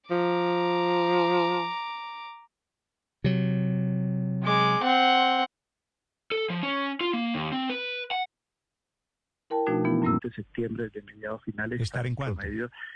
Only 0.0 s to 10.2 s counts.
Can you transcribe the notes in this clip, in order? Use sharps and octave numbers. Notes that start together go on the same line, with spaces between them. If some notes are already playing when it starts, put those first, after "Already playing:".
F3 A#5 D6
C3 F#3
G#3 D6
C4 F#5
A4
F3
C#4
F4
A#3
D#2
C4
B4
F#5
E4 A#4 G5 A5
B2 F3 A3 D4 D#4 F#4
E3 F3 B3 E4
F#2 A2 G3 A#3 C#4 E6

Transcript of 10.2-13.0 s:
de septiembre, de mediados finales. ¿Estar en cuánto? promedio